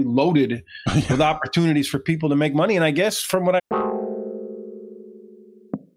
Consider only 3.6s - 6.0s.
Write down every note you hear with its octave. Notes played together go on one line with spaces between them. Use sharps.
G#3 A3 F#4 G4 A#4 C5